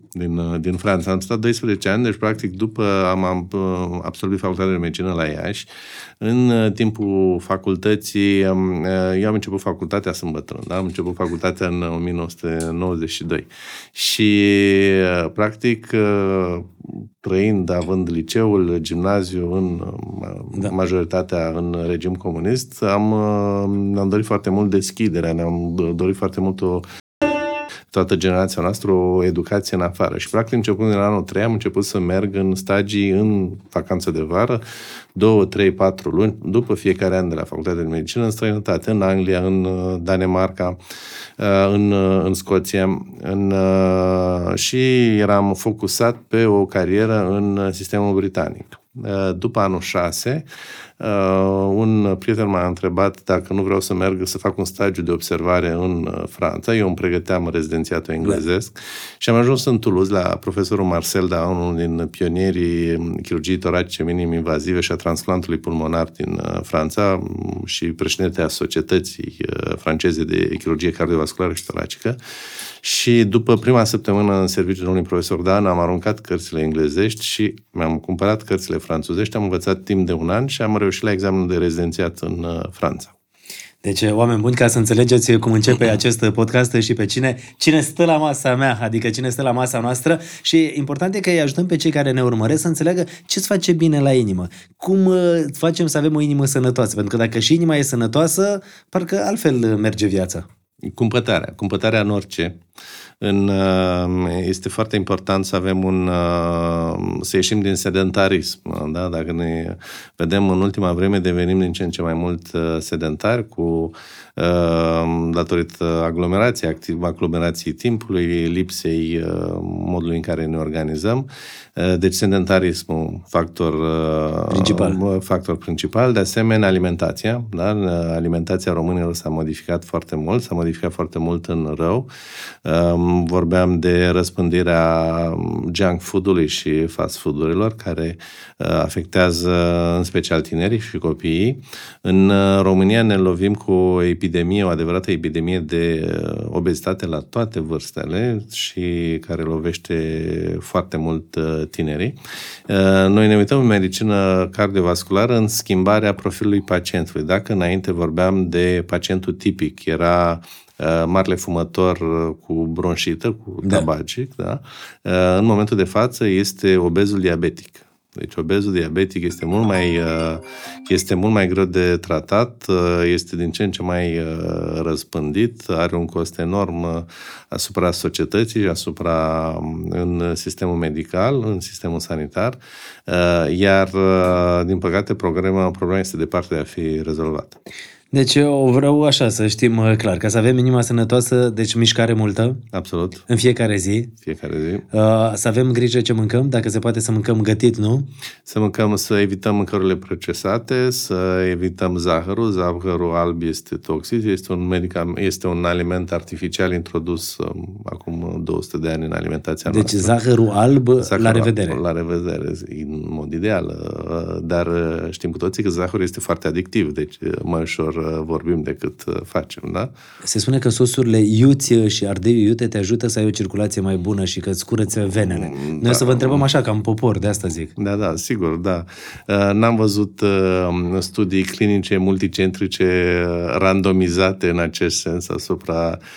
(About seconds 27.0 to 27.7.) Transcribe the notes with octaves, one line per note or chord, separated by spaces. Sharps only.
D4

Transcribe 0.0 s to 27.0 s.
Din, din Franța. Am stat 12 ani, deci practic după am, am absolvit facultatea de medicină la Iași, în timpul facultății, eu am început facultatea, sunt bătrân, da? am început facultatea în 1992 și practic trăind, având liceul, gimnaziu în da. majoritatea în regim comunist, am, ne-am dorit foarte mult deschiderea, ne-am dorit foarte mult o,